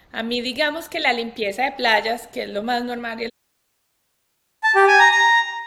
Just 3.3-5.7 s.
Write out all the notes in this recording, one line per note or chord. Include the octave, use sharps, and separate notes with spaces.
A5
G4
G#5
A#5
A#5